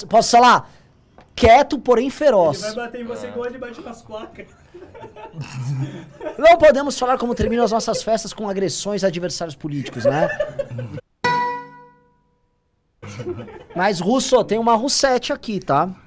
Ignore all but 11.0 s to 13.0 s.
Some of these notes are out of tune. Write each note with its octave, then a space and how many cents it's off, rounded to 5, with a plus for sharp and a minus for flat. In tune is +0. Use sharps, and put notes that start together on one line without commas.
B4 -20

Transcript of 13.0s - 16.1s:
Mas, Russo, tem uma Russete aqui, tá?